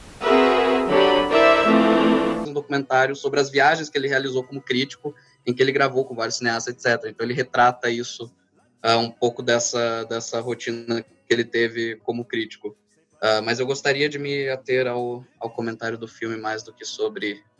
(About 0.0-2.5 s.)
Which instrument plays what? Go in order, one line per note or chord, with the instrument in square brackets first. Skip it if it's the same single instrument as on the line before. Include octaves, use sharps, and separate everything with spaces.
[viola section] C4 F#4 G#4 A#4 B4 E5
D3 F#3 D4 G4 B5
E4 A4 A#4 C5 D5 E5
E3 F3 A3 C4 D4